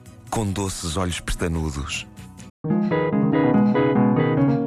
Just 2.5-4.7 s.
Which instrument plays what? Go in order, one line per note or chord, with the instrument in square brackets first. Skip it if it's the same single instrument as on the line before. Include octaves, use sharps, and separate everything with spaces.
[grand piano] D#3
[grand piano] F3 [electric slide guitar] G#3
[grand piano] D#3 [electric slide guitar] D#4 G#4 B4
[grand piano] C#3 [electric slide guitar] G#3
[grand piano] D#3
[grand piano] C#3 [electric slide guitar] D#4 G#4 B4
[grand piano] B2
[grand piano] B2 [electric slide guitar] G#3
[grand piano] C#3 [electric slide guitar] D#4 G#4 B4
[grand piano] B2 [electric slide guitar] G#3
[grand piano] D#3 [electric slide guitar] D#4 G#4 B4
[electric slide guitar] C#3 [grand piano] C#4
[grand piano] A#3